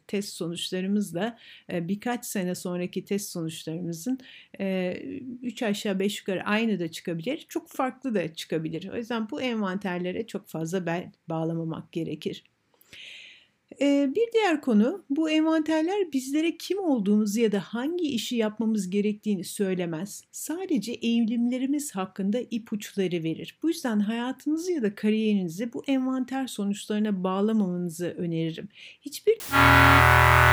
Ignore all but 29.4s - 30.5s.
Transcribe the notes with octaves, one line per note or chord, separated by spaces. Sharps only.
E2 B2 C#4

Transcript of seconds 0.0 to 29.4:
test sonuçlarımızla e, birkaç sene sonraki test sonuçlarımızın e, 3 aşağı 5 yukarı aynı da çıkabilir. Çok farklı da çıkabilir. O yüzden bu envanterlere çok fazla bağlamamak gerekir. Ee, bir diğer konu bu envanterler bizlere kim olduğumuzu ya da hangi işi yapmamız gerektiğini söylemez. Sadece eğilimlerimiz hakkında ipuçları verir. Bu yüzden hayatınızı ya da kariyerinizi bu envanter sonuçlarına bağlamamanızı öneririm. Hiçbir